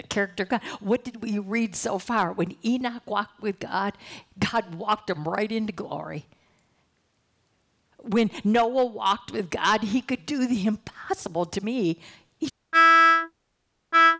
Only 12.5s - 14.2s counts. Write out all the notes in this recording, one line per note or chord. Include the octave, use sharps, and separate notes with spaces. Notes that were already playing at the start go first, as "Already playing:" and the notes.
E4
E4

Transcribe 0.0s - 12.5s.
character God. What did we read so far? When Enoch walked with God, God walked him right into glory when Noah walked with God, he could do the impossible to me. He